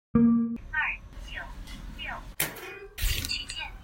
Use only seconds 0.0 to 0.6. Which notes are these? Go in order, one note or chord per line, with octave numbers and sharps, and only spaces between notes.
A#3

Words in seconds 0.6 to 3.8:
二九六，请取件，